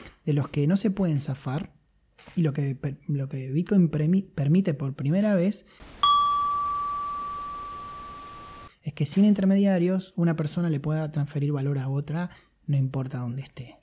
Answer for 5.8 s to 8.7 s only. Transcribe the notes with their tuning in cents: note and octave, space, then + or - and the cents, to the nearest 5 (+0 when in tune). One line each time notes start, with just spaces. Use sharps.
D6 -25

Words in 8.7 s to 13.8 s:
es que sin intermediarios una persona le pueda transferir valor a otra no importa dónde esté.